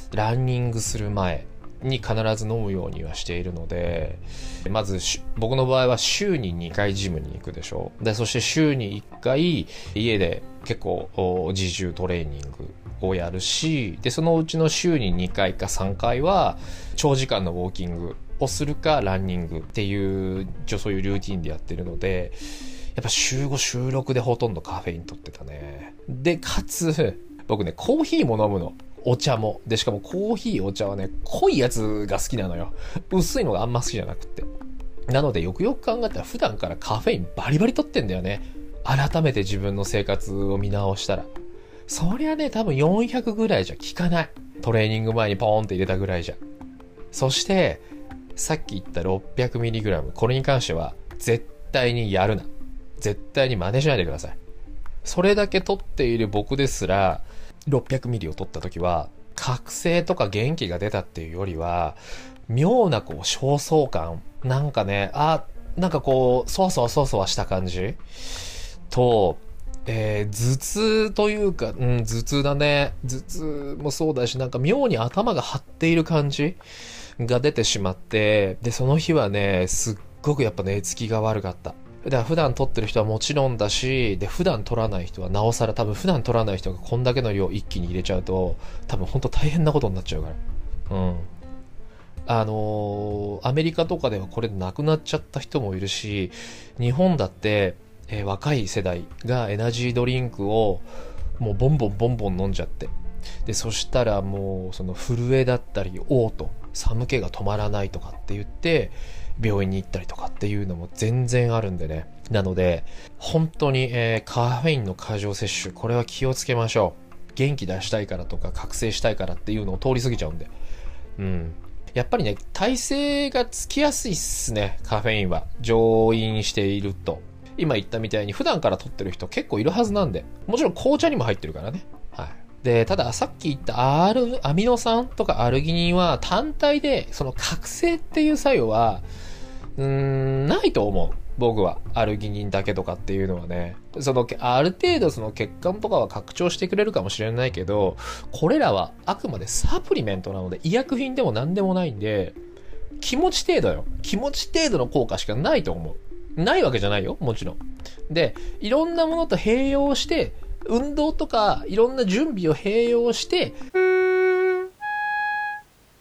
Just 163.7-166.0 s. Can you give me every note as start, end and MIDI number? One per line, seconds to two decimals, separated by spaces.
163.75 164.61 66
164.82 165.55 80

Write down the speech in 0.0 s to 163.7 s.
ランニングする前に必ず飲むようにはしているので、まず 僕の場合は週に2回ジムに行くでしょ。で、そして週に1回家で結構自重トレーニングをやるし、で、そのうちの週に2回か3回は 長時間のウォーキングをするかランニングっていう、一応そういうルーティンでやってるので、やっぱ週5週6でほとんどカフェイン取ってたね。で、かつ、僕ね、コーヒーも飲むの。お茶も。で、しかもコーヒー、お茶はね、濃いやつが好きなのよ。薄いのがあんま好きじゃなくて。なので、よくよく考えたら普段からカフェインバリバリ取ってんだよね。改めて自分の生活を見直したら。そりゃね、多分400ぐらいじゃ効かない。トレーニング前にポーンって入れたぐらいじゃ。そして、さっき言った 600mg、これに関しては、絶対にやるな。絶対に真似しないでください。それだけ取っている僕ですら、600ミリを取った時は、覚醒とか元気が出たっていうよりは、妙なこう、焦燥感。なんかね、あ、なんかこう、そわそわそわそわした感じと、えー、頭痛というか、うん、頭痛だね。頭痛もそうだし、なんか妙に頭が張っている感じが出てしまって、で、その日はね、すっごくやっぱ寝つきが悪かった。だから普段取ってる人はもちろんだし、で、普段取らない人はなおさら多分普段取らない人がこんだけの量一気に入れちゃうと、多分ほんと大変なことになっちゃうから。うん。あのー、アメリカとかではこれなくなっちゃった人もいるし、日本だって、えー、若い世代がエナジードリンクをもうボンボンボンボン飲んじゃって。で、そしたらもうその震えだったり、嘔吐、寒気が止まらないとかって言って、病院に行ったりとかっていうのも全然あるんでね。なので、本当に、えー、カフェインの過剰摂取、これは気をつけましょう。元気出したいからとか、覚醒したいからっていうのを通り過ぎちゃうんで。うん。やっぱりね、体勢がつきやすいっすね、カフェインは。乗飲していると。今言ったみたいに普段から取ってる人結構いるはずなんで。もちろん紅茶にも入ってるからね。はい。で、たださっき言ったアル、アミノ酸とかアルギニンは単体で、その覚醒っていう作用は、うーん、ないと思う。僕は。アルギニンだけとかっていうのはね。その、ある程度その血管とかは拡張してくれるかもしれないけど、これらはあくまでサプリメントなので、医薬品でも何でもないんで、気持ち程度よ。気持ち程度の効果しかないと思う。ないわけじゃないよ。もちろん。で、いろんなものと併用して、運動とかいろんな準備を併用して、